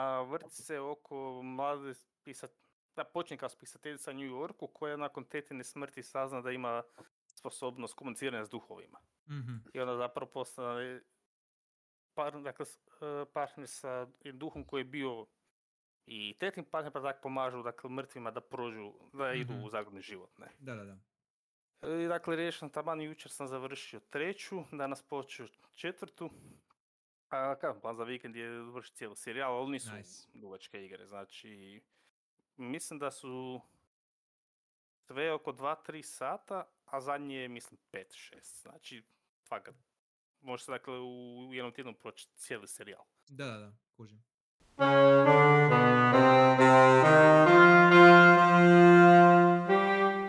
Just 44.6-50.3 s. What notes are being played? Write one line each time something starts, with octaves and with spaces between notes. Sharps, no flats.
C#3 C#4
D3 D4
B2 B3
C3 C4
C3 C4
D#3 D#4
F3 F4
F3 F4
F3 F4
G3 G4